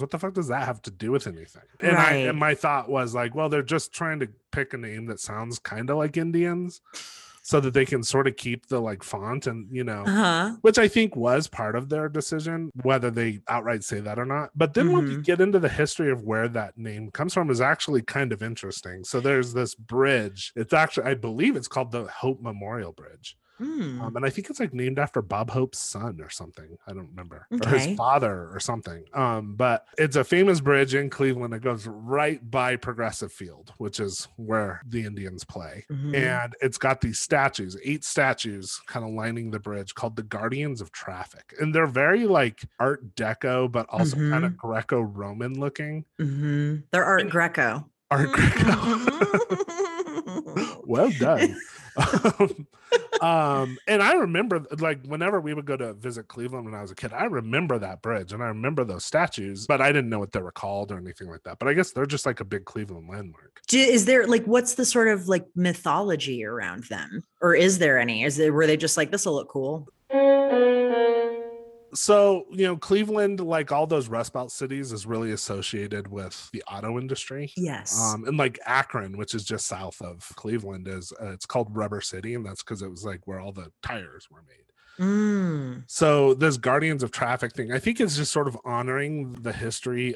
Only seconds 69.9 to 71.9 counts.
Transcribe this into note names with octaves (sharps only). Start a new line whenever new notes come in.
C#4
B3
A#3